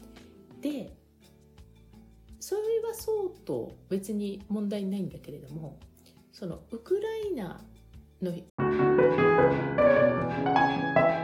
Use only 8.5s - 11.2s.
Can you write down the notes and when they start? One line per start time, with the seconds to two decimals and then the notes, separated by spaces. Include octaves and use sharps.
8.58 D2 F#4
8.79 D3 F#4
8.98 E3 B4
9.18 E3 G#4
9.38 C#2 B4
9.58 C#2
9.78 E2 D5
9.86 C#5
9.96 B2 D5
10.18 E3
10.37 C#3
10.46 F#5
10.56 C#3 G#5
10.76 E3
10.96 E3 E5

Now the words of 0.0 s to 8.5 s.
でそれはそうと別に問題ないんだけれどもそのウクライナの